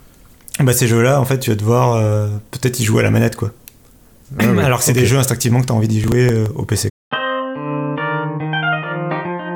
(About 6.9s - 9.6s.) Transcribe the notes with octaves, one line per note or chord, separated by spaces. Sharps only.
C4 C5 D#5
D3
D#3 A#4 D5
D#3
G5
F5
D#5
F3 A#4 D5
D#4 G4
F3
D#4